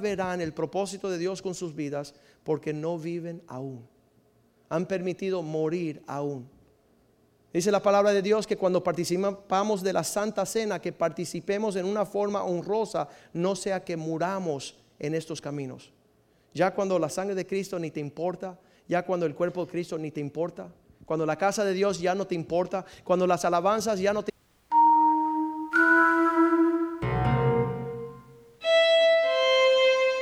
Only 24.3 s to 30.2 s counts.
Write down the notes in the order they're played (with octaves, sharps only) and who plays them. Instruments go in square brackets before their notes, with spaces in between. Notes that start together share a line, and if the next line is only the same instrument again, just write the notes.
[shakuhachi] D#4 [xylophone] A#5
[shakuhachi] E4 [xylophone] F6 F#6
[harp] B1
C3 A#3 C4
[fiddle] E5
C5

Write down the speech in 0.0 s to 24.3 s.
verán el propósito de Dios con sus vidas porque no viven aún. Han permitido morir aún. Dice la palabra de Dios que cuando participamos de la Santa Cena, que participemos en una forma honrosa, no sea que muramos en estos caminos. Ya cuando la sangre de Cristo ni te importa, ya cuando el cuerpo de Cristo ni te importa, cuando la casa de Dios ya no te importa, cuando las alabanzas ya no te